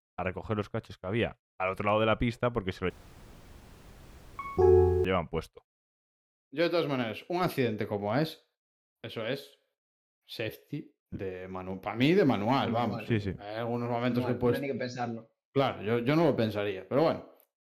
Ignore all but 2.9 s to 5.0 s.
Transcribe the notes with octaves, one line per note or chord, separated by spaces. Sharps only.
C#6
F2 F#4 G4 A4 G#5